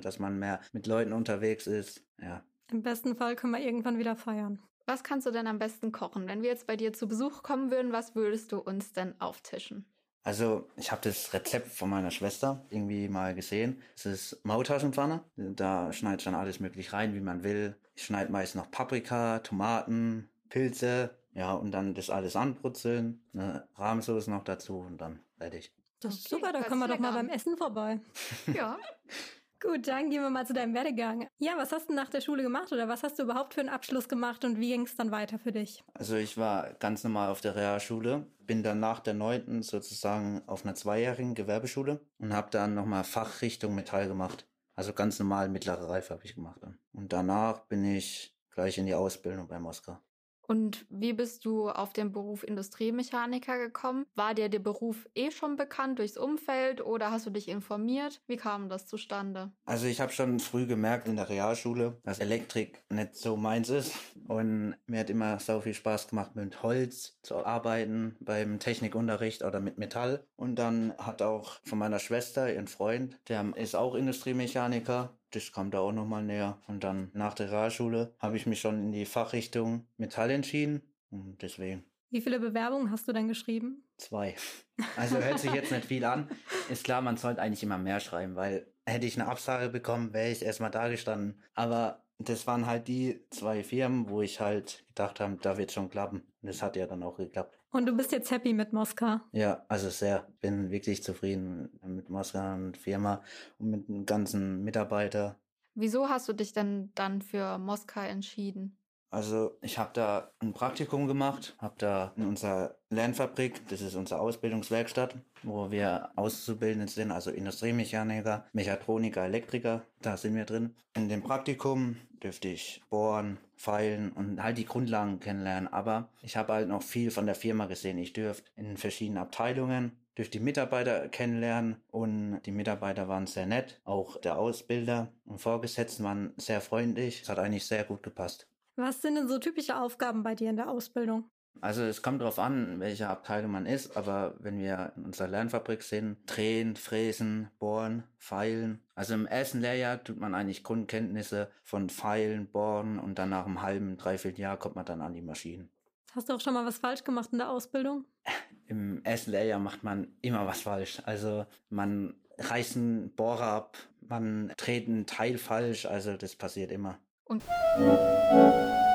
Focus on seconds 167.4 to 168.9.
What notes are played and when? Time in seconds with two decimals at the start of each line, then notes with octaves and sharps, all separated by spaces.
167.50 F5
167.62 E5
167.75 G2 E3 A3 C#4 D#5
167.87 E5
168.29 G2 E3 A3 C#4 F#5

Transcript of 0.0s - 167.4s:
dass man mehr mit Leuten unterwegs ist. Ja. Im besten Fall können wir irgendwann wieder feiern. Was kannst du denn am besten kochen? Wenn wir jetzt bei dir zu Besuch kommen würden, was würdest du uns denn auftischen? Also ich habe das Rezept von meiner Schwester irgendwie mal gesehen. Es ist Maultaschenpfanne. Da schneidet dann alles möglich rein, wie man will. Ich schneide meist noch Paprika, Tomaten, Pilze. Ja, und dann das alles anbrutzeln. Eine Rahmsoße noch dazu und dann fertig. Das ist Okay, super, da kommen wir doch mal lecker beim an. Essen vorbei. Ja. Gut, dann gehen wir mal zu deinem Werdegang. Ja, was hast du nach der Schule gemacht oder was hast du überhaupt für einen Abschluss gemacht und wie ging es dann weiter für dich? Also ich war ganz normal auf der Realschule, bin dann nach der neunten sozusagen auf einer zweijährigen Gewerbeschule und habe dann nochmal Fachrichtung Metall gemacht. Also ganz normal mittlere Reife habe ich gemacht dann. Und danach bin ich gleich in die Ausbildung bei Moskau. Und wie bist du auf den Beruf Industriemechaniker gekommen? War dir der Beruf eh schon bekannt durchs Umfeld oder hast du dich informiert? Wie kam das zustande? Also ich habe schon früh gemerkt in der Realschule, dass Elektrik nicht so meins ist. Und mir hat immer so viel Spaß gemacht, mit Holz zu arbeiten, beim Technikunterricht oder mit Metall. Und dann hat auch von meiner Schwester, ihren Freund, der ist auch Industriemechaniker. Das kam da auch nochmal näher. Und dann nach der Realschule habe ich mich schon in die Fachrichtung Metall entschieden. Und deswegen Wie viele Bewerbungen hast du denn geschrieben? Zwei. Also hört sich jetzt nicht viel an. Ist klar, man sollte eigentlich immer mehr schreiben, weil hätte ich eine Absage bekommen, wäre ich erstmal da gestanden. Aber das waren halt die zwei Firmen, wo ich halt gedacht habe, da wird schon klappen. Und das hat ja dann auch geklappt. Und du bist jetzt happy mit Moskau. Ja, also sehr. Bin wirklich zufrieden mit Moskau und Firma und mit dem ganzen Mitarbeiter. Wieso hast du dich denn dann für Moskau entschieden? Also ich habe da ein Praktikum gemacht, habe da in unserer Lernfabrik, das ist unsere Ausbildungswerkstatt, wo wir Auszubildende sind, also Industriemechaniker, Mechatroniker, Elektriker, da sind wir drin. In dem Praktikum dürfte ich bohren, feilen und halt die Grundlagen kennenlernen, aber ich habe halt noch viel von der Firma gesehen. Ich dürfte in verschiedenen Abteilungen durch die Mitarbeiter kennenlernen und die Mitarbeiter waren sehr nett, auch der Ausbilder und Vorgesetzten waren sehr freundlich. Es hat eigentlich sehr gut gepasst. Was sind denn so typische Aufgaben bei dir in der Ausbildung? Also es kommt darauf an, welche Abteilung man ist, aber wenn wir in unserer Lernfabrik sind, drehen, fräsen, bohren, feilen. Also im ersten Lehrjahr tut man eigentlich Grundkenntnisse von Feilen, Bohren und dann nach einem halben, dreiviertel Jahr kommt man dann an die Maschinen. Hast du auch schon mal was falsch gemacht in der Ausbildung? Im ersten Lehrjahr macht man immer was falsch. Also man reißt einen Bohrer ab, man dreht einen Teil falsch, also das passiert immer. Und